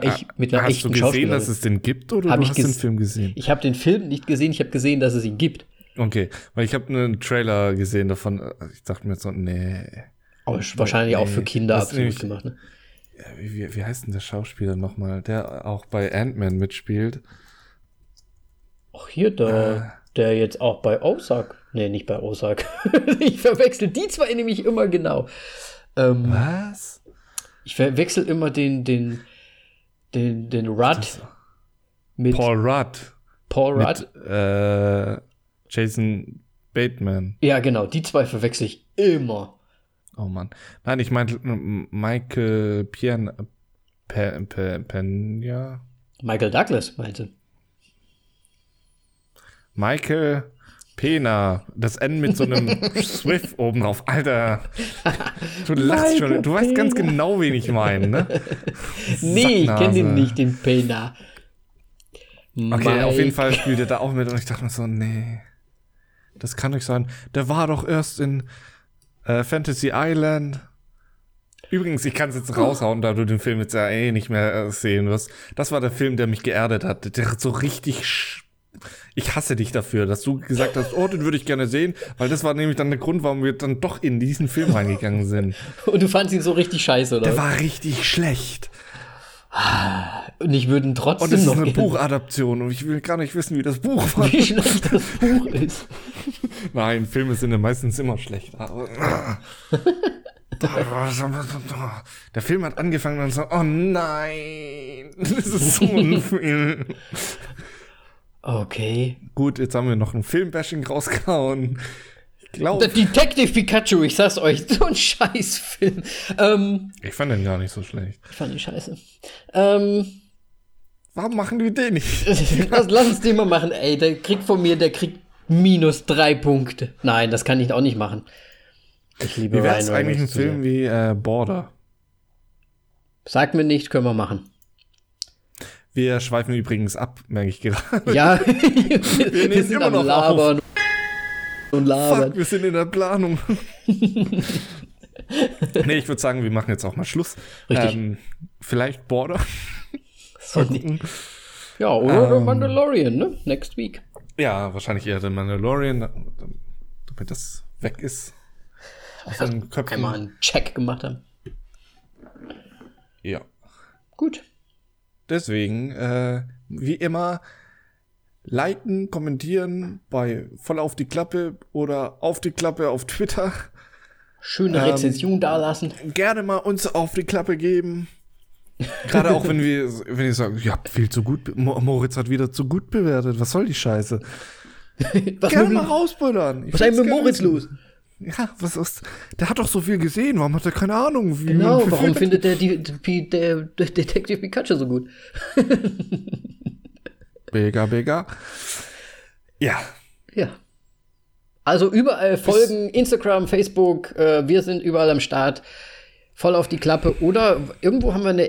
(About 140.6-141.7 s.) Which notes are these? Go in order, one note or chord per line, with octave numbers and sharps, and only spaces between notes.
G#4 G#6 A6 B6